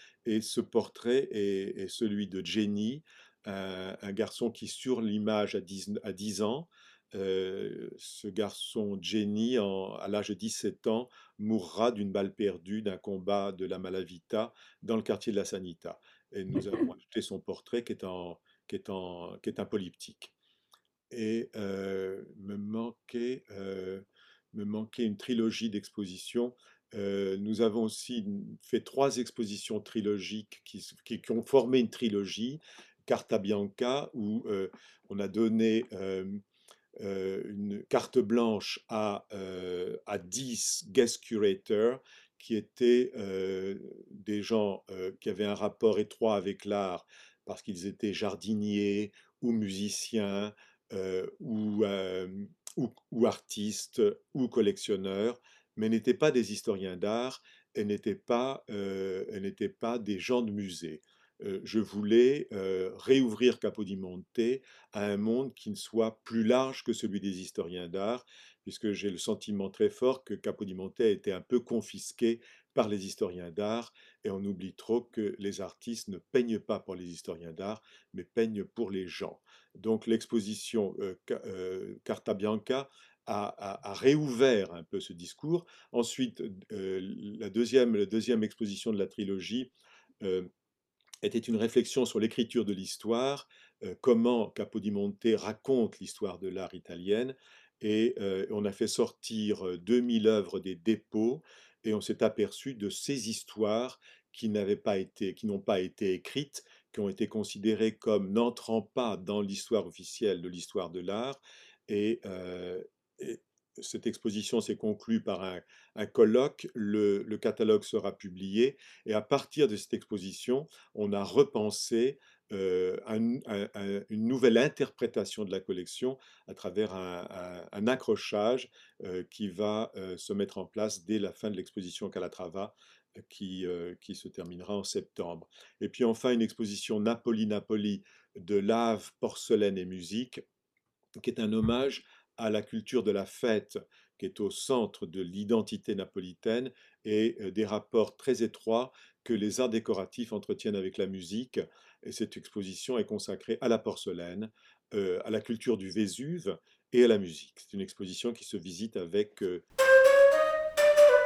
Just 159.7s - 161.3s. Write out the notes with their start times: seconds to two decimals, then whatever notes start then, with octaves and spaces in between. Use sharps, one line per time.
159.79 C5
160.05 C#5
160.32 D#5
160.77 D5
160.97 D5
161.09 B4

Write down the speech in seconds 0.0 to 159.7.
Et ce portrait est, celui de Jenny, un, garçon qui, sur l'image à 10, à 10 ans, ce garçon Jenny, à l'âge de 17 ans, mourra d'une balle perdue d'un combat de la Malavita dans le quartier de la Sanita. Et nous avons ajouté son portrait qui est, en, qui est, en, qui est un polyptyque. Et me manquait me manquait une trilogie d'expositions. Euh, nous avons aussi fait trois expositions trilogiques qui, qui, ont formé une trilogie, Carta Bianca, où euh, on a donné euh, une carte blanche à, à 10 guest curators qui étaient des gens qui avaient un rapport étroit avec l'art parce qu'ils étaient jardiniers ou musiciens ou ou, artistes ou collectionneurs, mais n'étaient pas des historiens d'art et n'étaient pas, euh, pas des gens de musée. Euh, je voulais euh, réouvrir Capodimonte à un monde qui ne soit plus large que celui des historiens d'art, puisque j'ai le sentiment très fort que Capodimonte a été un peu confisqué par les historiens d'art, et on oublie trop que les artistes ne peignent pas pour les historiens d'art, mais peignent pour les gens. Donc l'exposition euh, euh, Carta Bianca a, réouvert un peu ce discours. Ensuite, euh, la, deuxième, exposition de la trilogie était une réflexion sur l'écriture de l'histoire, comment Capodimonte raconte l'histoire de l'art italienne, et on a fait sortir 2000 œuvres des dépôts et on s'est aperçu de ces histoires qui n'avaient pas été, qui n'ont pas été écrites, qui ont été considérées comme n'entrant pas dans l'histoire officielle de l'histoire de l'art. Et, euh, cette exposition s'est conclue par un, colloque, le, catalogue sera publié, et à partir de cette exposition, on a repensé euh, une nouvelle interprétation de la collection à travers un, accrochage euh, qui va euh, se mettre en place dès la fin de l'exposition Calatrava qui, qui se terminera en septembre. Et puis enfin une exposition Napoli-Napoli de lave, porcelaine et musique qui est un hommage à la culture de la fête qui est au centre de l'identité napolitaine et des rapports très étroits que les arts décoratifs entretiennent avec la musique. Et cette exposition est consacrée à la porcelaine, à la culture du Vésuve et à la musique. C'est une exposition qui se visite avec